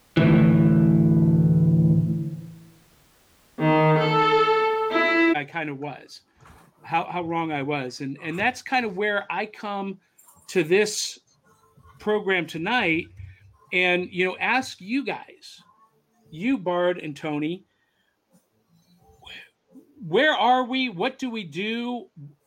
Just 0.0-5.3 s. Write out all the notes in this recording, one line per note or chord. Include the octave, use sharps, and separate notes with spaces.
D2 A2 E3
D#3
A4
E4